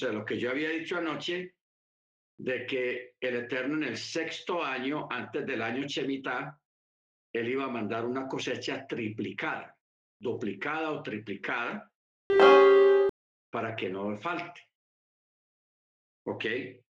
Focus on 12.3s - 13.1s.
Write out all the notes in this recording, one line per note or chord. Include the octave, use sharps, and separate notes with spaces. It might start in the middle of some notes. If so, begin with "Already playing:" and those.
Already playing: G4
C#4 G#4 C5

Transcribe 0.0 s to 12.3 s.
O sea, lo que yo había dicho anoche, de que el Eterno en el sexto año, antes del año Shemitah, él iba a mandar una cosecha triplicada, duplicada o triplicada,